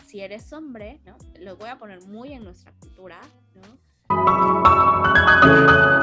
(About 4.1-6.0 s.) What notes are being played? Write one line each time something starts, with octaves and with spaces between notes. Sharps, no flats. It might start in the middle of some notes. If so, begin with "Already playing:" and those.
Already playing: F#2 E3 G#3 B5 D#6
C#6 E6
C#6 E6
F#6
G#6
D#6 F#6
C#3 E3 A3 C#4 D#6 F#6
D#6 F#6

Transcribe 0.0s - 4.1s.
si eres hombre, ¿no? Lo voy a poner muy en nuestra cultura, ¿no?